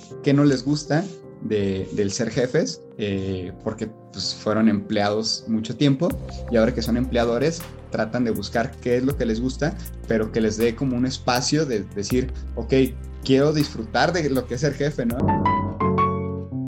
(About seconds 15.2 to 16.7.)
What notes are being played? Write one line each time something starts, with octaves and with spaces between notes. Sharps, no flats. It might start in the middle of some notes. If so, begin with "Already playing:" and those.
Already playing: G1 F#2 D#3 G#3
A5
B5
F#2 C#3 F#3 A3 C6
C#6
C3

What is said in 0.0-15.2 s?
qué no les gusta del ser jefes, eh, porque pues, fueron empleados mucho tiempo y ahora que son empleadores tratan de buscar qué es lo que les gusta, pero que les dé como un espacio de decir, ok, quiero disfrutar de lo que es ser jefe, ¿no?